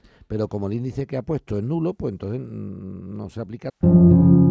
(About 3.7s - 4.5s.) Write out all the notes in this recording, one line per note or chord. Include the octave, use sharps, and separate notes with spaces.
F#2 F3
C#3 F3